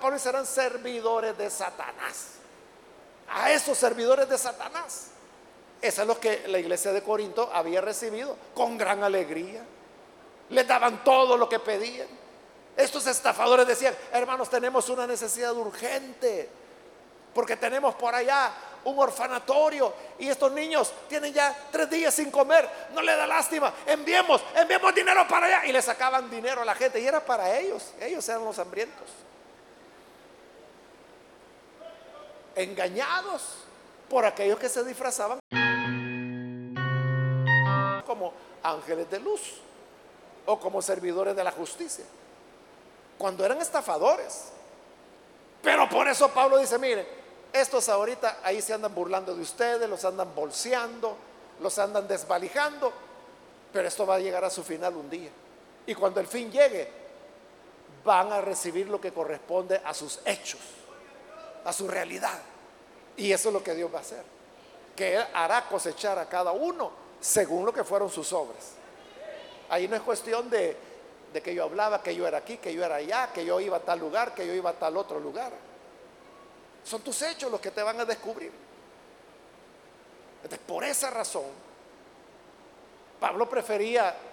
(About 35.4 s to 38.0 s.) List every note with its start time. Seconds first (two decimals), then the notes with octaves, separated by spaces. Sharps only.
35.52 B2 A#4 G#5
35.84 B2
36.76 C3 F#4
37.47 A#5
37.66 G3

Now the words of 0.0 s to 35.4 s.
Pablo dice, eran servidores de Satanás. A esos servidores de Satanás. Eso es lo que la iglesia de Corinto había recibido con gran alegría. Les daban todo lo que pedían. Estos estafadores decían, hermanos, tenemos una necesidad urgente. Porque tenemos por allá un orfanatorio. Y estos niños tienen ya tres días sin comer, no le da lástima, enviemos, enviemos dinero para allá. Y le sacaban dinero a la gente. Y era para ellos, ellos eran los hambrientos. Engañados por aquellos que se disfrazaban